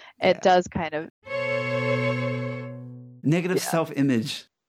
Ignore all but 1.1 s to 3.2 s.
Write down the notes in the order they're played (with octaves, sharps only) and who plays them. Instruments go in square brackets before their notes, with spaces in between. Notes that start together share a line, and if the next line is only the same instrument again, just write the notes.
[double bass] B2 [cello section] A4 C5 C#5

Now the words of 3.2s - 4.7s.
Negative Yeah. self image.